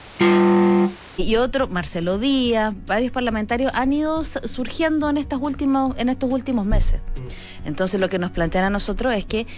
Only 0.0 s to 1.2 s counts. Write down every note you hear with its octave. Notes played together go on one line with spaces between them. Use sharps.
G3 F4